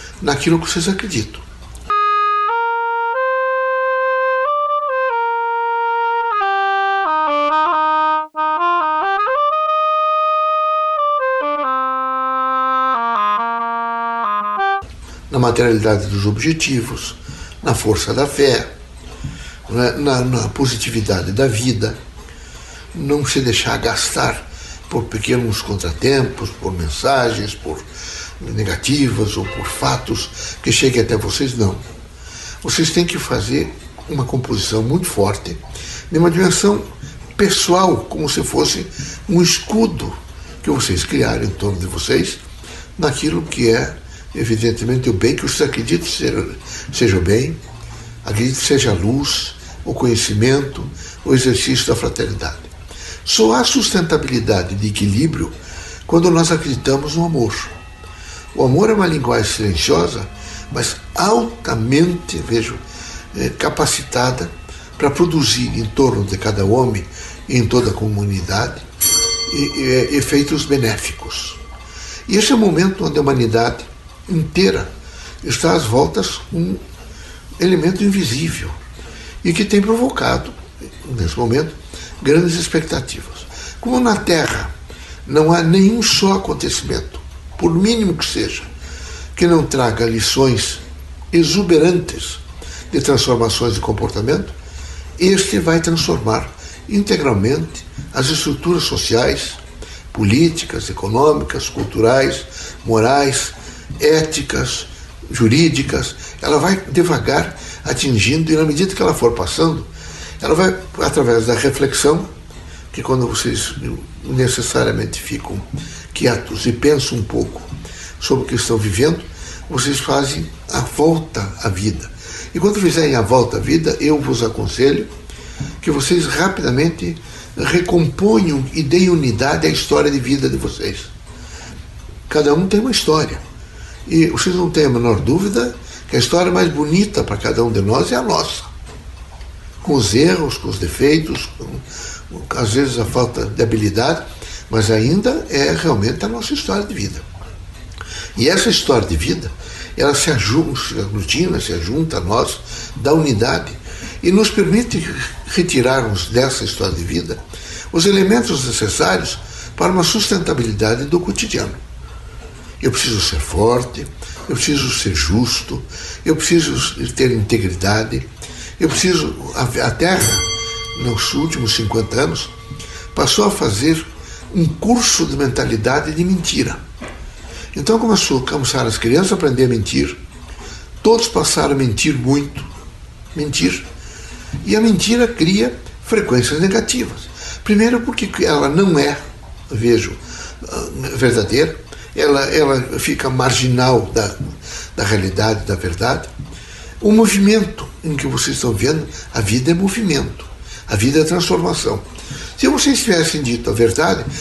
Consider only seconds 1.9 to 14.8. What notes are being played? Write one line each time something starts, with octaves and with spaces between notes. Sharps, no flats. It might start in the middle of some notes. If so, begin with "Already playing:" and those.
Already playing: G#4
A#4
C5
D5
D5
D5
C5
A#4
A#4
G#4
G4
D#4
D4
D#4
F4
D#4
D#4
F4
D#4
G4
G#4
C5
D5
D#5
D#5
D5
C5
D4
D4
C4
A#3
G#3
A#3
A#3
G#3
G#3
G4